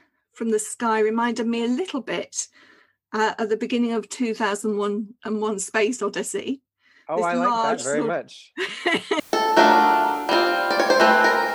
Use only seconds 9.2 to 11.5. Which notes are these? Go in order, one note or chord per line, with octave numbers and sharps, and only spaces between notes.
A4
F#3 A3 D4 F4 A#4
G3 C4 F4
D5
C#5
C5
E3 A3 C4 B4
A#4